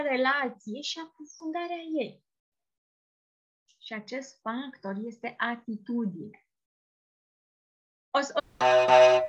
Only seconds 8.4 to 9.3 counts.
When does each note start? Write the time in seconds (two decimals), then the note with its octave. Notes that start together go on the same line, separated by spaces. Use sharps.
8.61 B2
8.88 B2